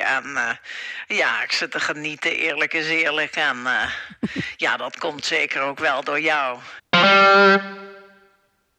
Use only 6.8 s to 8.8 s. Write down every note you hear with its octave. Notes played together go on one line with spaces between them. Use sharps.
F3
G3